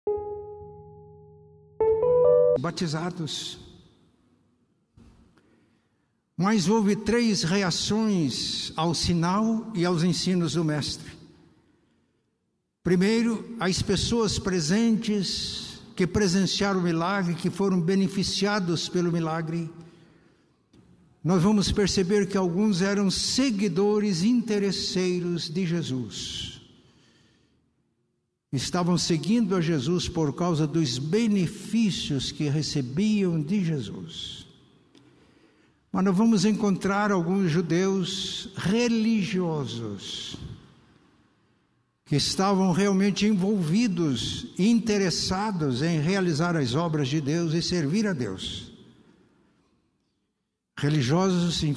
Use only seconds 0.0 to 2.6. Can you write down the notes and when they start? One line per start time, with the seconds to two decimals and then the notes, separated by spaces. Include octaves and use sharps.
0.07 G#4
1.81 A4
2.03 B4
2.25 D5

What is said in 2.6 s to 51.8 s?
batizados. Mas houve três reações ao sinal e aos ensinos do Mestre. Primeiro, as pessoas presentes que presenciaram o milagre, que foram beneficiados pelo milagre, nós vamos perceber que alguns eram seguidores interesseiros de Jesus. Estavam seguindo a Jesus por causa dos benefícios que recebiam de Jesus. Mas nós vamos encontrar alguns judeus religiosos que estavam realmente envolvidos, interessados em realizar as obras de Deus e servir a Deus. Religiosos